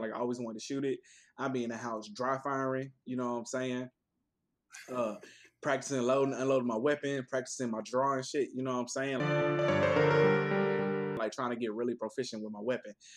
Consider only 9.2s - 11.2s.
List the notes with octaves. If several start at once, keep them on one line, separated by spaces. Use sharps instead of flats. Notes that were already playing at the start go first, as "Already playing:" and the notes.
Already playing: D3 F3 D5
D3
D5
G2 C#5
C5
D3 A#4
A#4
G3
G3
G3